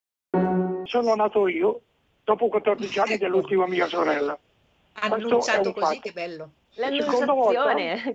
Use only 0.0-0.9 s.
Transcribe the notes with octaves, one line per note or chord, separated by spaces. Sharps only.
F#3 F#4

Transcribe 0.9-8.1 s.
sono nato io dopo 14 anni ecco. dell'ultima mia sorella. Annunciato così, fatto. che bello. L'annunciazione, volta,